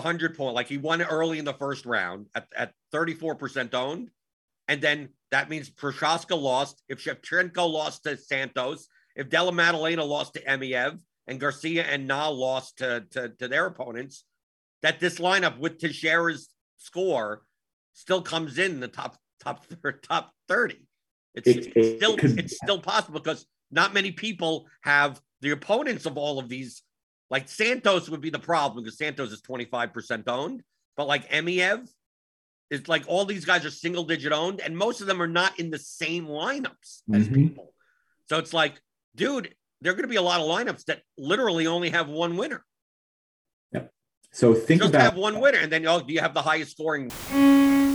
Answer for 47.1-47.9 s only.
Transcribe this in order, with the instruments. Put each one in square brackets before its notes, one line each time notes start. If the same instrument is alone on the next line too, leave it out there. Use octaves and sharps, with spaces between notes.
[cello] C#4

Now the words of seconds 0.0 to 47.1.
hundred point, like he won early in the first round at, at 34% owned, and then that means Prochazka lost. If Shevchenko lost to Santos, if Della Maddalena lost to Emeev, and Garcia and Na lost to, to, to their opponents, that this lineup with Teixeira's score still comes in the top top top 30. It's, It- it's it still could- it's still possible because not many people have the opponents of all of these. Like Santos would be the problem because Santos is 25% owned, but like Emeev is like all these guys are single digit owned, and most of them are not in the same lineups as Mhm. people. So it's like, dude, there are going to be a lot of lineups that literally only have one winner. Yep. So think Just about have one winner, and then oh, do you have the highest scoring